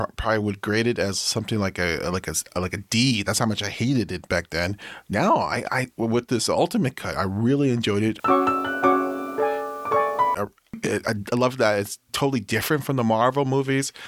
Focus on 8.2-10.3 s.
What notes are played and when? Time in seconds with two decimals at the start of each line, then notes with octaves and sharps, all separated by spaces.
8.24 E6
8.28 C#4 F#4 C#5 F#5 C#6 D6
8.47 E6
8.65 F#6
8.83 C#4 F#4 C#5 F#5 C#6 D6
9.38 A4 D5 G#5
9.85 D6
9.91 A4 D5 G#5 C#6
10.19 B5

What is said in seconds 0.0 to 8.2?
probably would grade it as something like a like a like a D. That's how much I hated it back then. Now I, I with this ultimate cut, I really enjoyed it.